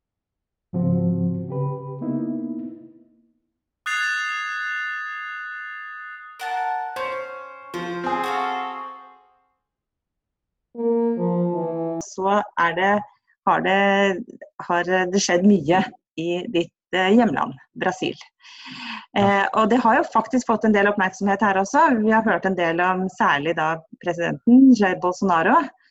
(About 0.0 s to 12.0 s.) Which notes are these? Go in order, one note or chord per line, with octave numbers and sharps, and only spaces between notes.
G#2 C#3 F3 C4 F#4 C5
C#3 G4 B4
A#3 B3 D#4 E4
D#6 F#6 G#6 A6 C7 F7
A#4 F#5 A5
C#4 C5
F3 C5
C4 G#4
F#4 A4 F5
A#3
F3
E3